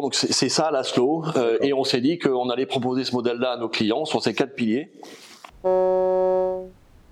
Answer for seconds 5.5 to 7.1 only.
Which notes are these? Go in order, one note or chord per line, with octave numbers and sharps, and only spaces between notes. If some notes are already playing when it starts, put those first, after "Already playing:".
F#3